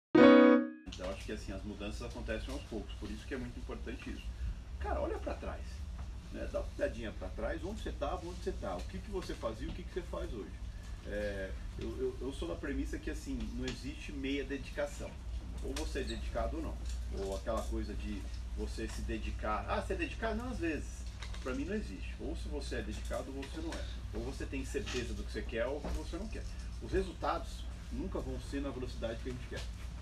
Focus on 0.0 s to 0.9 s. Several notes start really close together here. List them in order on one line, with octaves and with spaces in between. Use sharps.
D#4 B3 C#4 C#5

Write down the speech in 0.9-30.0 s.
Então acho que assim, as mudanças acontecem aos poucos, por isso que é muito importante isso. Cara, olha pra trás. Né? Dá uma olhadinha pra trás, onde você estava, onde você está, o que, que você fazia e o que, que você faz hoje. É, eu, eu, eu sou da premissa que assim, não existe meia dedicação. Ou você é dedicado ou não. Ou aquela coisa de você se dedicar. Ah, você é dedicado? Não, às vezes. Pra mim não existe. Ou se você é dedicado ou você não é. Ou você tem certeza do que você quer ou que você não quer. Os resultados nunca vão ser na velocidade que a gente quer.